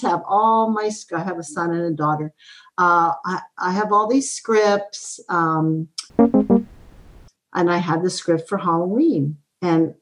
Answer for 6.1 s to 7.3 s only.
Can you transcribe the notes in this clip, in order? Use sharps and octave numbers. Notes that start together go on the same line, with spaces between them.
A#3 C#4
G#3 C4
G3 A#3